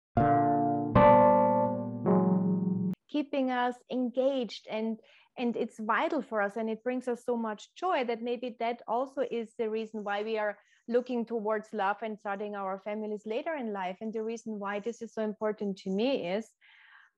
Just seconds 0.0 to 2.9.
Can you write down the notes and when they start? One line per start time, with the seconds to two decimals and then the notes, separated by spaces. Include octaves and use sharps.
0.17 A#2 D3 F5
0.95 A#2 G3 B3 C5 D5 A5
2.05 E3 F#3 G#3